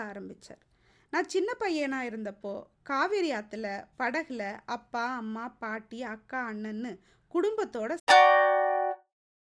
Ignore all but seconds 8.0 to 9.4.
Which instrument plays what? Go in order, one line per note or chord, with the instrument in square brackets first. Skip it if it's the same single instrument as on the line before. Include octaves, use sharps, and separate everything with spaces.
[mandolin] F#4 D5 G5 A#5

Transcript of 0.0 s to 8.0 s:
ஆரம்பித்தார் நான் சின்ன பையனாக இருந்தப்போ காவேரி ஆற்றுல படகுல அப்பா அம்மா பாட்டி அக்கா அண்ணன்னு குடும்பத்தோட